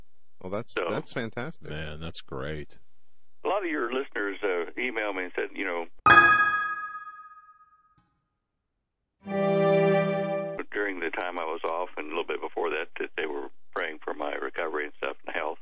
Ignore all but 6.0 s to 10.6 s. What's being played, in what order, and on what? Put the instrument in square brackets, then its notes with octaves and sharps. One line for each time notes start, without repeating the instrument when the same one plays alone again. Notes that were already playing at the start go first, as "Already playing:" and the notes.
[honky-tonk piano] D#6 G#6
[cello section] E3 G3 G4 D5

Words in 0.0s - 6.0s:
Well, that's So- that's fantastic. Man, that's great. A lot of your listeners uh, emailed me and said, you know,